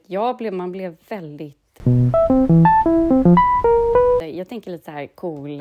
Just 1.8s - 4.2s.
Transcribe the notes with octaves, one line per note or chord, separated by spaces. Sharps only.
B2
E5
C4
E3
A5
E4
C4
F3
B5
A#4
B4